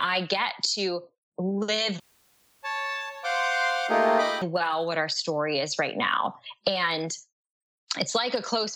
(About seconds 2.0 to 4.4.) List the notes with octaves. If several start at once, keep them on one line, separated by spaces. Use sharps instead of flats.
C#5 A5
C5 F5 F#5 C6 D6
A3 A#3 D#4 F4 G4 G#4
D#5 G5 B5 D6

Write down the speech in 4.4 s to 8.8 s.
well what our story is right now. And it's like a close